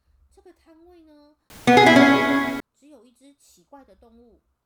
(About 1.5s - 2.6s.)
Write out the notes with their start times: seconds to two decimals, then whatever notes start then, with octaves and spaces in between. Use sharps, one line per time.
1.67 B3
1.77 G#4
1.86 E4
1.96 C#4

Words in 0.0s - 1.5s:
这个摊位呢，